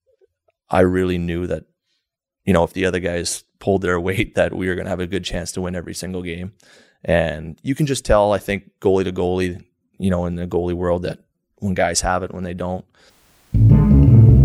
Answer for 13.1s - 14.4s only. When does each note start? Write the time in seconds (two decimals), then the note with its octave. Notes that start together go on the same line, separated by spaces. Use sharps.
13.54 A1
13.69 D3 G#3
13.91 C#2 C#4
14.07 E1 A2 C3 A3
14.28 C2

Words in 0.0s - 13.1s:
I really knew that, you know, if the other guys pulled their weight, that we were going to have a good chance to win every single game. And you can just tell, I think, goalie to goalie, you know, in the goalie world, that when guys have it, when they don't.